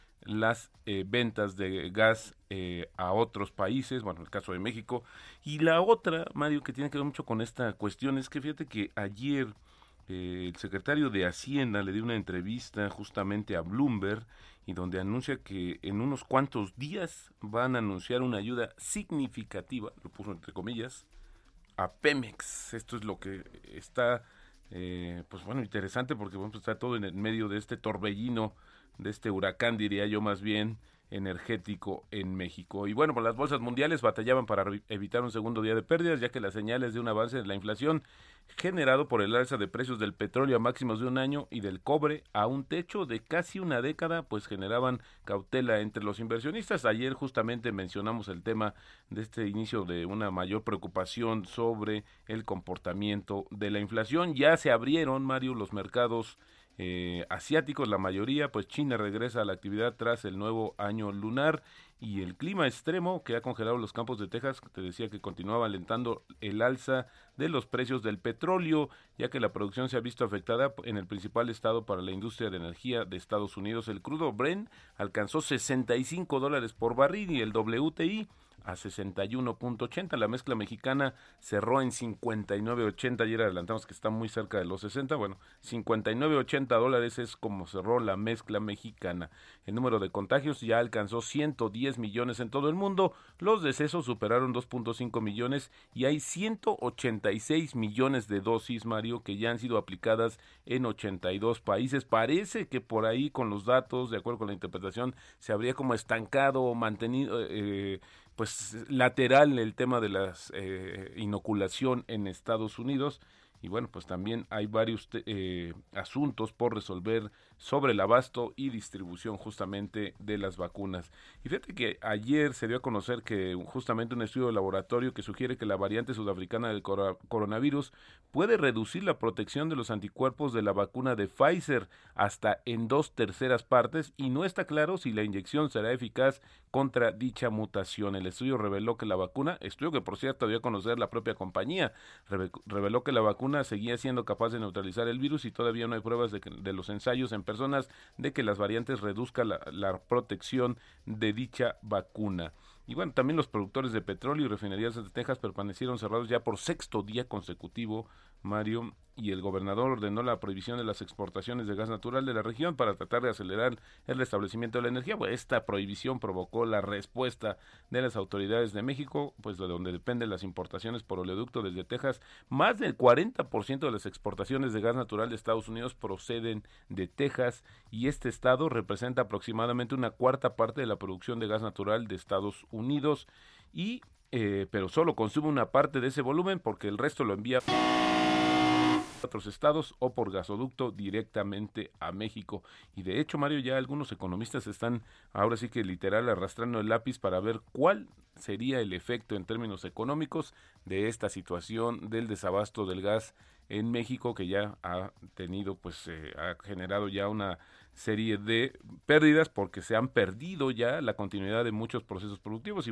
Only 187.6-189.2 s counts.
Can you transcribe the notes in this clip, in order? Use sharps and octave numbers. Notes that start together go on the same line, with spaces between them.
D#4 F#4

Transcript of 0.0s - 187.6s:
las eh, ventas de gas eh, a otros países, bueno, en el caso de México. Y la otra, Mario, que tiene que ver mucho con esta cuestión, es que fíjate que ayer eh, el secretario de Hacienda le dio una entrevista justamente a Bloomberg y donde anuncia que en unos cuantos días van a anunciar una ayuda significativa, lo puso entre comillas, a Pemex. Esto es lo que está, pues bueno, interesante porque vamos a estar todo en el medio de este torbellino de este huracán, diría yo más bien, energético en México. Y bueno, pues las bolsas mundiales batallaban para evitar un segundo día de pérdidas, ya que las señales de un avance en la inflación generado por el alza de precios del petróleo a máximos de un año y del cobre a un techo de casi una década, pues generaban cautela entre los inversionistas. Ayer justamente mencionamos el tema de este inicio de una mayor preocupación sobre el comportamiento de la inflación. Ya se abrieron, Mario, los mercados eh, asiáticos, la mayoría, pues China regresa a la actividad tras el nuevo año lunar y el clima extremo que ha congelado los campos de Texas, te decía que continuaba alentando el alza de los precios del petróleo, ya que la producción se ha visto afectada en el principal estado para la industria de energía de Estados Unidos. El crudo Brent alcanzó 65 dólares por barril y el WTI a 61.80. La mezcla mexicana cerró en 59.80. Ayer adelantamos que está muy cerca de los 60. Bueno, 59.80 dólares es como cerró la mezcla mexicana. El número de contagios ya alcanzó 110 millones en todo el mundo. Los decesos superaron 2.5 millones y hay 186 millones de dosis, Mario, que ya han sido aplicadas en 82 países. Parece que por ahí con los datos, de acuerdo con la interpretación, se habría como estancado o mantenido. Eh, pues lateral el tema de la eh, inoculación en Estados Unidos. Y bueno, pues también hay varios eh, asuntos por resolver sobre el abasto y distribución justamente de las vacunas. Y fíjate que ayer se dio a conocer que justamente un estudio de laboratorio que sugiere que la variante sudafricana del coronavirus puede reducir la protección de los anticuerpos de la vacuna de Pfizer hasta en dos terceras partes y no está claro si la inyección será eficaz contra dicha mutación. El estudio reveló que la vacuna, estudio que por cierto dio a conocer la propia compañía, reveló que la vacuna seguía siendo capaz de neutralizar el virus y todavía no hay pruebas de, los ensayos en personas de que las variantes reduzcan la, la protección de dicha vacuna. Y bueno, también los productores de petróleo y refinerías de Texas permanecieron cerrados ya por sexto día consecutivo, Mario, y el gobernador ordenó la prohibición de las exportaciones de gas natural de la región para tratar de acelerar el restablecimiento de la energía. esta prohibición provocó la respuesta de las autoridades de México, pues de donde dependen las importaciones por oleoducto desde Texas. Más del 40% de las exportaciones de gas natural de Estados Unidos proceden de Texas y este estado representa aproximadamente una cuarta parte de la producción de gas natural de Estados Unidos y eh, pero solo consume una parte de ese volumen porque el resto lo envía a